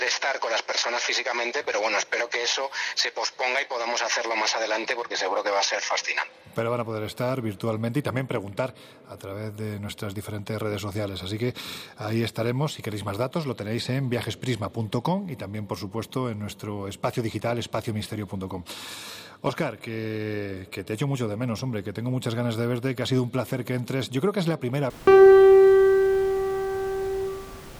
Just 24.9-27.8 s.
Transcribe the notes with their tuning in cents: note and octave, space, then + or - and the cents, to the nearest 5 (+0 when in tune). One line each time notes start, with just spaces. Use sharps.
G4 -25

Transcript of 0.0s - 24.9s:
estar con las personas físicamente, pero bueno, espero que eso se posponga y podamos hacerlo más adelante porque seguro que va a ser fascinante. Pero van a poder estar virtualmente y también preguntar a través de nuestras diferentes redes sociales. Así que ahí estaremos. Si queréis más datos, lo tenéis en viajesprisma.com y también, por supuesto, en nuestro espacio digital, espaciomisterio.com. Oscar, que, te echo mucho de menos, hombre, que tengo muchas ganas de verte, que ha sido un placer que entres. Yo creo que es la primera